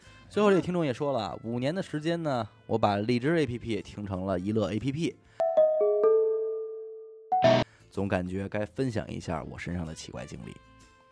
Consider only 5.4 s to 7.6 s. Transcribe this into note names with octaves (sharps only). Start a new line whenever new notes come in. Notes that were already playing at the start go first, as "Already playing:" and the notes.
Already playing: E5 F#5
D#5
G#4
A4
F#5
B2 G#3 D#4 E5